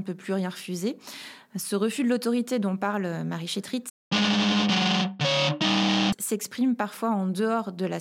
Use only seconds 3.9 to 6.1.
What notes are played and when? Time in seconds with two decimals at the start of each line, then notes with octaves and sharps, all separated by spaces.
4.12 G2 G#3
4.69 F#3 G#3
5.20 D3 C#5
5.62 G3 D#4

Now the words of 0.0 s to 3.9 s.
peut plus rien refuser. Ce refus de l'autorité dont parle Marie Chétrit